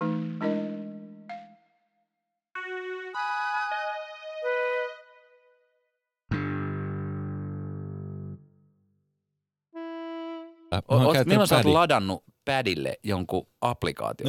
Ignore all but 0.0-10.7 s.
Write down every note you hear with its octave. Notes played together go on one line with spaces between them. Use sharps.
E3 A3 D#4
G#3 D4 E4 A#4 D#5
F5
F#4
G#5 B5 D#6 F#6
D#5
B4
G2 D3
E4